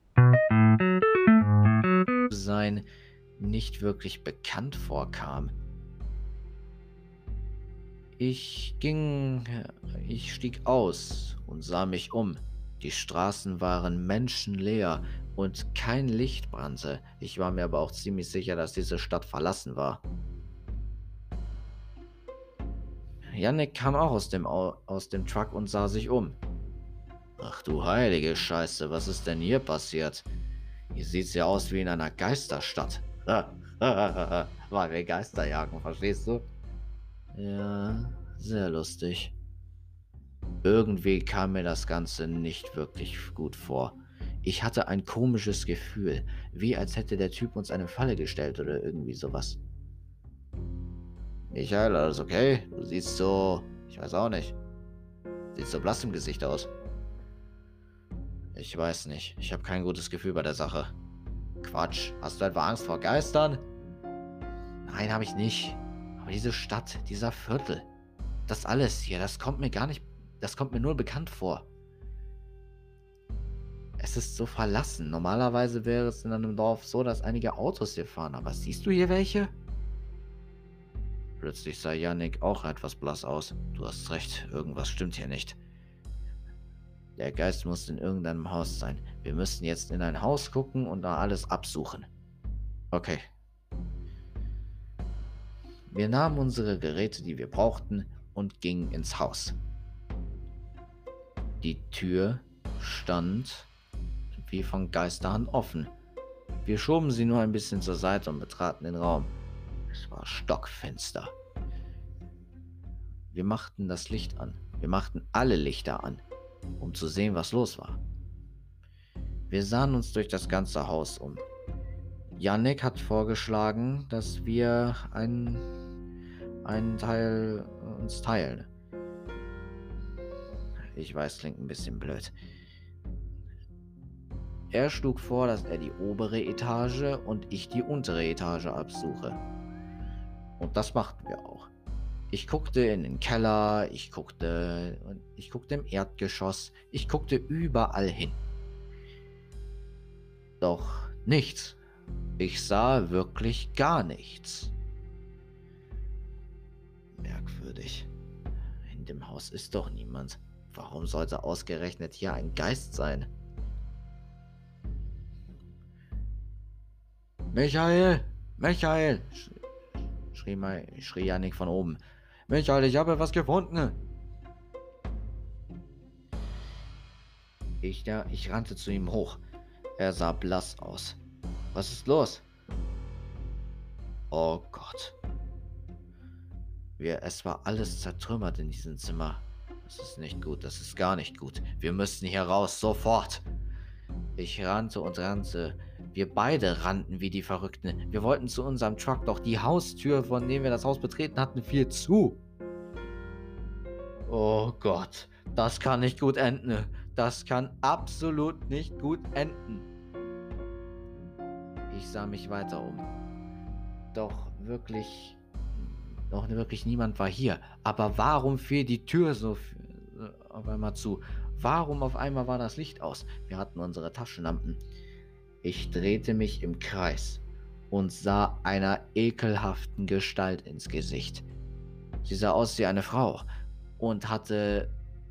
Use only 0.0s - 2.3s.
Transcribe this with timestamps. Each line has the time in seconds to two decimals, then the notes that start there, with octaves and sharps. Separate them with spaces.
0.18 B2
0.33 D#5
0.51 A2
0.80 F#3
1.02 A4
1.15 F#4
1.27 A3
1.41 G#2
1.65 A2
1.84 F#3
2.08 B3